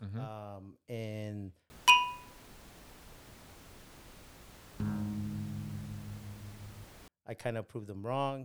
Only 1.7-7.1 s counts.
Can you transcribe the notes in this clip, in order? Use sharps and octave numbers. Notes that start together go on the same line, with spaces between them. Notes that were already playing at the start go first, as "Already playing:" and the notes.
B5 D#7 F7
G1 D2 G#2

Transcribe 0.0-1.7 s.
um, and